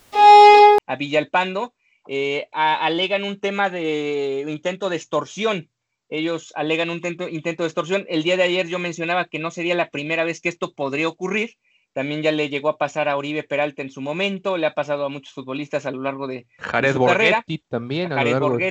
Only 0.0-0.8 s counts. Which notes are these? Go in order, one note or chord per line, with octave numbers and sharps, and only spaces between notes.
G#4